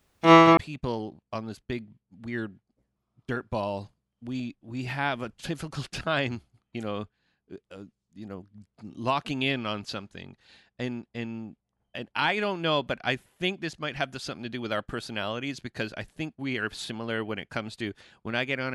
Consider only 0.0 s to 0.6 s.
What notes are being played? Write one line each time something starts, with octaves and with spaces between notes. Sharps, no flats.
E3